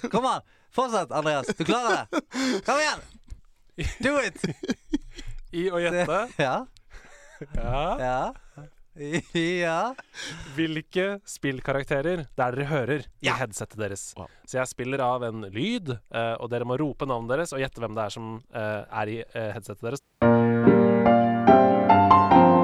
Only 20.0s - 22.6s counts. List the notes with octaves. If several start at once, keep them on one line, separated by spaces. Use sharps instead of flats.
A#2 A#4 D5
G3 A#3
A#2 D5 F5
G3 C4 E5 G5
G2 F5 A5
A5 C6
F3 C4 G5 A#5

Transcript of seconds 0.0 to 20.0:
Kom an. Fortsett, Andreas. Du klarer det. Kom igjen. Do it. I å gjette Ja. ja, Ja. Ja. hvilke spillkarakterer det er dere hører i Ja. headsetet deres. Wow. Så jeg spiller av en lyd, eh, og dere må rope navnet deres og gjette hvem det er som eh, er i eh, headsetet deres.